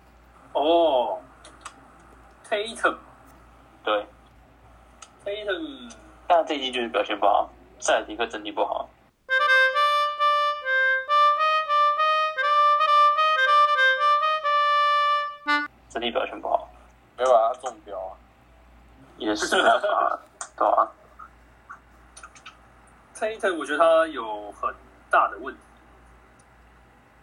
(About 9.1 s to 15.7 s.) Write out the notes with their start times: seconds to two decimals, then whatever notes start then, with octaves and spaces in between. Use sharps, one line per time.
9.30 C5
9.39 D5
9.47 C5
9.75 D5
10.20 D5
10.64 C5
11.09 D5
11.38 D#5
11.68 D5
11.98 D#5
12.37 C5
12.42 D5
12.80 D#5
12.87 D5
13.17 D#5
13.37 C5
13.47 D5
13.67 D5
13.76 C5
13.99 D5
14.21 D#5
14.44 D5
15.47 D4